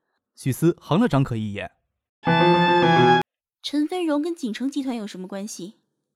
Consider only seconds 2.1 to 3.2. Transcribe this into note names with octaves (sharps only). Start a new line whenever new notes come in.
E3 A5
F3
F3
F3
E3 G#5
B2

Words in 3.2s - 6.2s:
：“陈飞荣跟锦城集团有什么关系？”